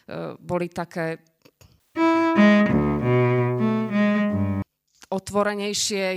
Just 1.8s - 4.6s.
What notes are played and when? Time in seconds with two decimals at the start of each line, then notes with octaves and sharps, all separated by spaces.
1.97 E4
2.36 G#3
2.70 D2
3.03 B2
3.59 A3
3.92 G#3
4.31 G2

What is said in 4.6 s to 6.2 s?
otvorenejšie.